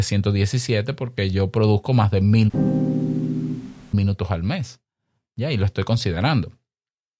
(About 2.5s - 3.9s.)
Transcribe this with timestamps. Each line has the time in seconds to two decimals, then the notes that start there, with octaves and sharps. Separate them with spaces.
2.54 B2 D#3 G3 C4